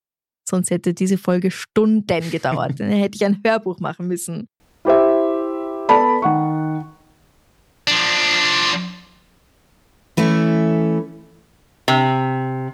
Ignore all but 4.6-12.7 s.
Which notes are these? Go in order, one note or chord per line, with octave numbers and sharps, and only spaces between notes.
E4 G4 C5 E5
B3 A4 D5 A5 B5
D#3 F#5 C#6
F3 D4
E3 A3 C#4 E4
C3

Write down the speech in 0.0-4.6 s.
Sonst hätte diese Folge Stunden gedauert. Dann hätte ich ein Hörbuch machen müssen.